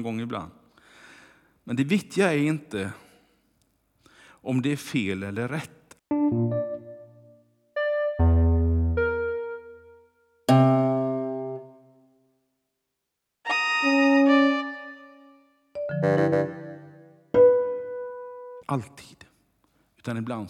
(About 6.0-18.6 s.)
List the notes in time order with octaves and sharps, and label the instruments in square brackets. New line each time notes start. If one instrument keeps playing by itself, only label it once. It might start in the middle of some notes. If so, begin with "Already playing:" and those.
[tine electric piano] D4
A#2
D5
[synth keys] D5
E2
A#4
[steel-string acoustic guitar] C3
[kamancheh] A#5 D#6
[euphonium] C#4
[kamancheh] D5
[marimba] D5
D3 F3
[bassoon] G2
[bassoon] G2 [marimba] E4
[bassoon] G2
[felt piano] B4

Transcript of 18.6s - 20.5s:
alltid. Utan ibland